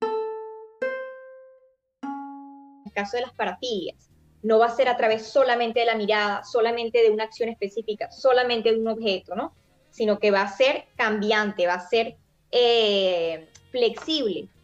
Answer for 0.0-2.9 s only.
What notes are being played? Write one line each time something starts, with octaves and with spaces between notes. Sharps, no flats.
A4
C5
C#4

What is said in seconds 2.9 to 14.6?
el caso de las parafilias. No va a ser a través solamente de la mirada, solamente de una acción específica, solamente de un objeto, ¿no? Sino que va a ser cambiante, va a ser eh, flexible.